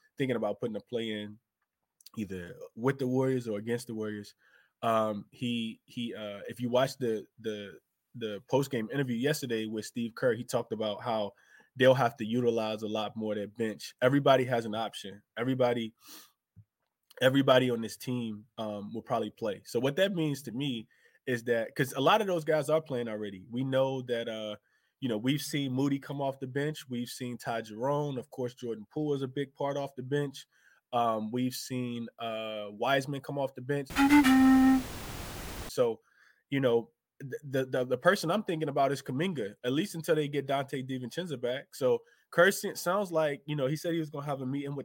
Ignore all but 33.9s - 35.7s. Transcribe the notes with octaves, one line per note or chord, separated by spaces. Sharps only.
C#4
D4
C4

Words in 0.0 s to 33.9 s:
thinking about putting a play in either with the Warriors or against the Warriors. Um, he he uh, if you watch the the the post game interview yesterday with Steve Kerr, he talked about how they'll have to utilize a lot more their bench. Everybody has an option. Everybody, everybody on this team um, will probably play. So what that means to me is that because a lot of those guys are playing already. We know that uh, you know, we've seen Moody come off the bench. We've seen Ty Jerome. Of course, Jordan Poole is a big part off the bench. Um, we've seen uh, Wiseman come off the bench.